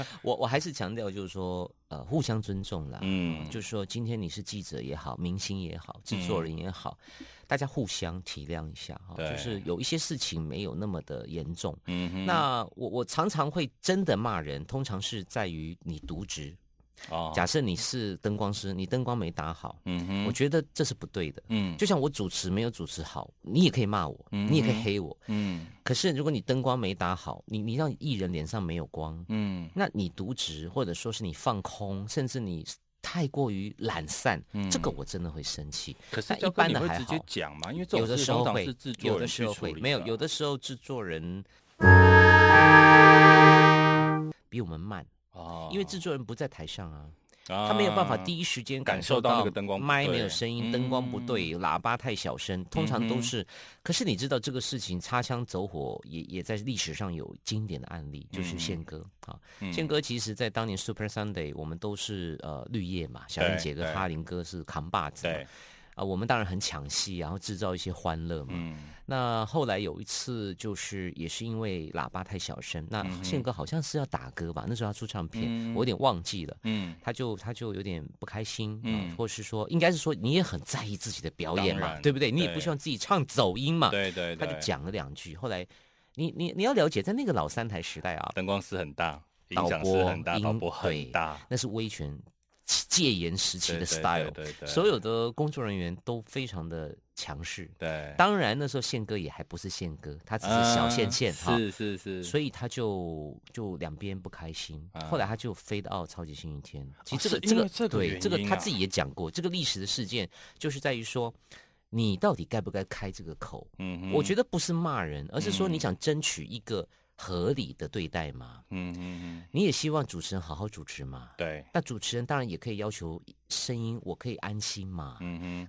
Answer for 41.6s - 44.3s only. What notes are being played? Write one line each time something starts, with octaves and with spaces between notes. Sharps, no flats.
F#2 D#4 A4 A#5 G#6
D#3 G4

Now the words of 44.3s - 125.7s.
比我们慢，哦，因为制作人不在台上啊。他没有办法第一时间感受到那个灯光，麦没有声音，灯光不对，喇叭太小声，通常都是。可是你知道这个事情擦枪走火也也在历史上有经典的案例，就是宪哥啊，宪哥其实在当年 Super Sunday 我们都是呃绿叶嘛，小燕姐跟哈林哥是扛把子。啊，我们当然很抢戏，然后制造一些欢乐嘛。嗯、那后来有一次，就是也是因为喇叭太小声，那宪哥好像是要打歌吧？那时候他出唱片，嗯、我有点忘记了。嗯，他就他就有点不开心，嗯，或是说，应该是说你也很在意自己的表演嘛，对不对？你也不希望自己唱走音嘛。对对，他就讲了两句。后来，你你你要了解，在那个老三台时代啊，灯光师很大，导播很大，导播很大，那是威权。戒严时期的 style，对对对，所有的工作人员都非常的强势。对，当然那时候宪哥也还不是宪哥，他只是小宪宪哈。是是是，所以他就就两边不开心。后来他就飞到超级星期天。其实这个这个对这个他自己也讲过，这个历史的事件就是在于说，你到底该不该开这个口？嗯，我觉得不是骂人，而是说你想争取一个。合理的对待嘛，嗯嗯嗯，你也希望主持人好好主持嘛，对。那主持人当然也可以要求声音，我可以安心嘛，嗯嗯。